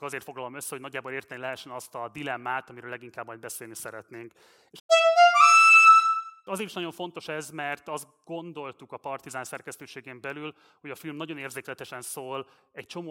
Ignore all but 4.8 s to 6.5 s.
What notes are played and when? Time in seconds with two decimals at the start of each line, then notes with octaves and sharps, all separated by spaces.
4.90 E5
5.16 F5
5.35 D6
5.41 E6